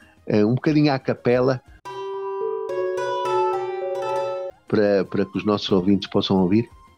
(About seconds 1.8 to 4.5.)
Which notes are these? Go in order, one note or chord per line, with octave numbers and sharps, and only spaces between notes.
G4 B5
B5
A4
F#4 C#5
B4 C#5
F#4 A4
G4 G5
C#5
B4
A4
G4 C#5
A4